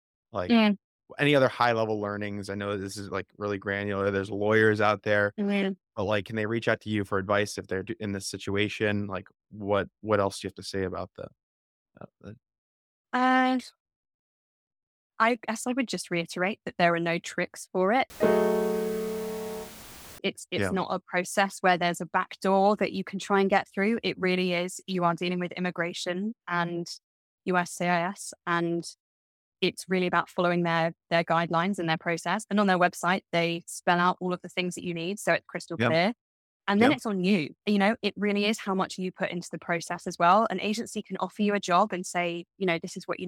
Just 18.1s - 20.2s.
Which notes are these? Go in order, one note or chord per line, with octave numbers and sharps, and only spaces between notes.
F#3 A3 G#4 D#5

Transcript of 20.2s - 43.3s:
It's it's yeah. not a process where there's a back door that you can try and get through. It really is you are dealing with immigration and USCIS and it's really about following their their guidelines and their process. And on their website, they spell out all of the things that you need so it's crystal yep. clear. And then yep. it's on you. You know, it really is how much you put into the process as well. An agency can offer you a job and say, you know, this is what you